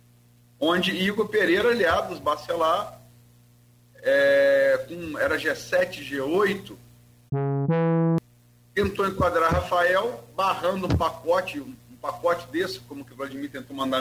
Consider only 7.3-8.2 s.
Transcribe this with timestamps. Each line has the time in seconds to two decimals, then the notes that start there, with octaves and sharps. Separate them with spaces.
7.32 C#3
7.68 E3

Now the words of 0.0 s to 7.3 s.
onde Igor Pereira, aliado dos Bacelar, é, com, era G7, G8,